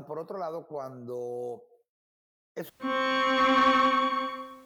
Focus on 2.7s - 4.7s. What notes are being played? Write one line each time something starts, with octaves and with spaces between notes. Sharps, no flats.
C4 C#6